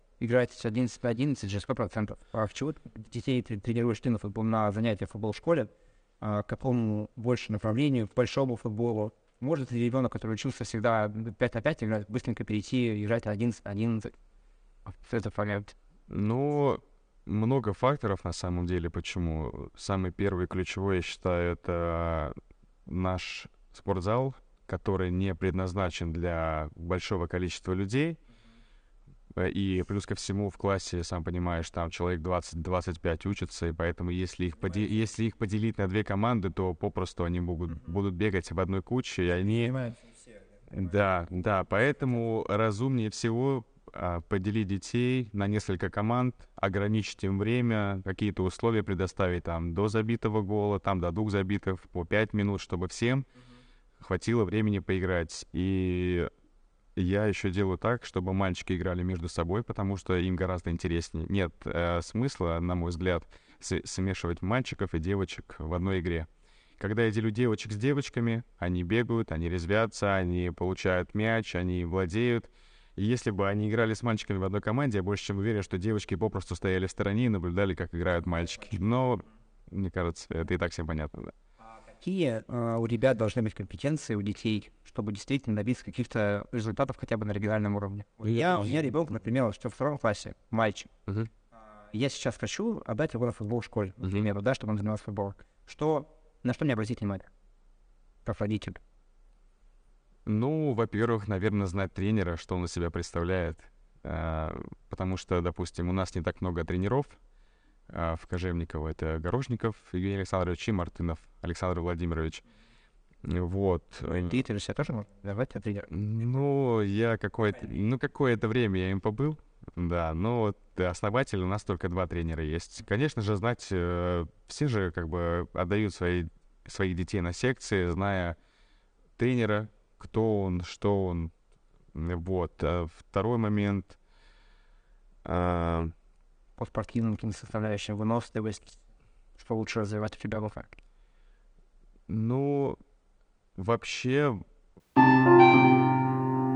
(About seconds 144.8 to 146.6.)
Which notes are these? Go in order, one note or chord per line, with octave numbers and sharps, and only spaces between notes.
C3 A5
F4
G5
C3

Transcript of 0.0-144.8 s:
играть 11 на 11 же 100%. А в чего детей тренируешь ты на футбол, на занятия в футбол школе? А, к какому больше направлению, к большому футболу? Может ли ребенок, который учился всегда 5 на 5 играть, быстренько перейти и играть 11 на 11? Это понять. Ну, много факторов на самом деле, почему. Самый первый ключевой, я считаю, это наш спортзал, который не предназначен для большого количества людей. И плюс ко всему в классе, сам понимаешь, там человек 20-25 учатся, и поэтому если их, поде- если их поделить на две команды, то попросту они могут, будут бегать в одной куче, и они... Да, да, поэтому разумнее всего а, поделить детей на несколько команд, ограничить им время, какие-то условия предоставить там до забитого гола, там до двух забитых по пять минут, чтобы всем хватило времени поиграть. И я еще делаю так, чтобы мальчики играли между собой, потому что им гораздо интереснее. Нет э, смысла, на мой взгляд, смешивать мальчиков и девочек в одной игре. Когда я делю девочек с девочками, они бегают, они резвятся, они получают мяч, они владеют— и если бы они играли с мальчиками в одной команде, я больше чем уверен, что девочки попросту стояли в стороне и наблюдали, как играют мальчики. Но, мне кажется, это и так всем понятно, да. Какие э, у ребят должны быть компетенции у детей, чтобы действительно добиться каких-то результатов хотя бы на региональном уровне? Я, у меня ребенок, например, что в втором классе, мальчик. Uh-huh. Я сейчас хочу отдать его на футбол в школе, например, да, чтобы он занимался футболом. Что, на что мне обратить внимание, как родитель? Ну, во-первых, наверное, знать тренера, что он из себя представляет. А, потому что, допустим, у нас не так много тренеров в Кожевниково. Это Горожников Евгений Александрович и Мартынов Александр Владимирович. Вот. Ты, ты же себя тоже можешь давать тренер? Ну, я какое-то, ну, какое-то время я им побыл. Да, но вот основатель у нас только два тренера есть. Конечно же, знать, э, все же как бы отдают свои, своих детей на секции, зная тренера, кто он, что он. Вот. А второй момент. А... По спортивным составляющим выносливость, что лучше развивать у тебя в Ну, вообще,